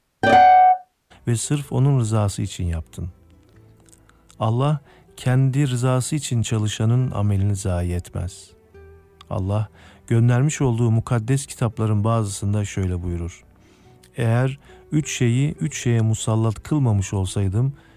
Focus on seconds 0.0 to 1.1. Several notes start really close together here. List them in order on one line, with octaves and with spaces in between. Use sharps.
G5 D5 D#5 F#5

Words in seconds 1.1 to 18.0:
ve sırf onun rızası için yaptın. Allah kendi rızası için çalışanın amelini zayi etmez. Allah göndermiş olduğu mukaddes kitapların bazısında şöyle buyurur. Eğer üç şeyi üç şeye musallat kılmamış olsaydım